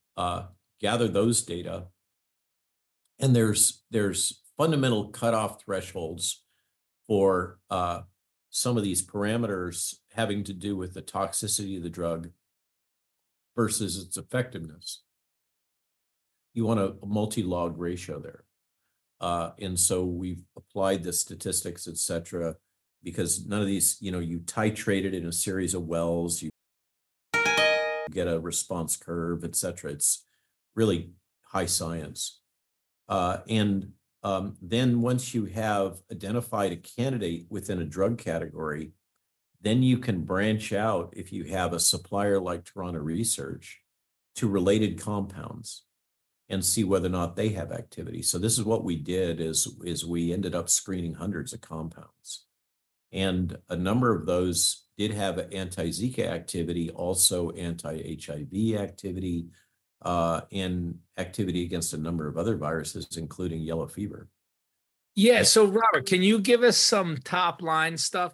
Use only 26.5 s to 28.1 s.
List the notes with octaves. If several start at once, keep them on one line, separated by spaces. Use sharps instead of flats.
A#4
G#5
D#5